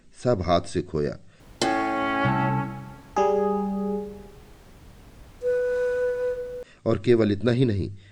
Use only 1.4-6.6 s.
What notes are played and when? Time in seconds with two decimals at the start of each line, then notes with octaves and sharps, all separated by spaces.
1.61 A2 C#4
2.25 C2 A4
3.16 G3 G#4
5.43 B4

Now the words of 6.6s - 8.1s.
और केवल इतना ही नहीं,